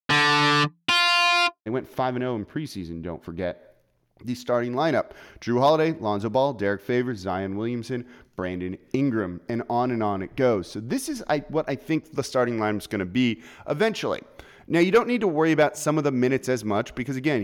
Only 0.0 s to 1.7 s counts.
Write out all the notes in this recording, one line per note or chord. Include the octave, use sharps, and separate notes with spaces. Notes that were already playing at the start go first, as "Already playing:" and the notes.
D3
F4